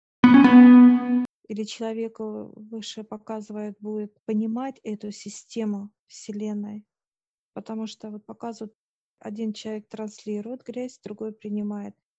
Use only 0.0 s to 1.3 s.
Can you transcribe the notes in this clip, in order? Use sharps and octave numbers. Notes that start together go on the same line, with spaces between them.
B3
C#4
B3